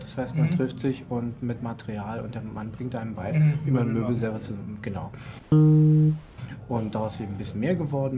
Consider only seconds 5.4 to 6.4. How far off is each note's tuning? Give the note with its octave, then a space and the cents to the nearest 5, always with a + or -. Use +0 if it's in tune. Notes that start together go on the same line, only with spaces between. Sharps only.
D#3 -20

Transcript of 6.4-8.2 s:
Und daraus ist eben ein bisschen mehr geworden.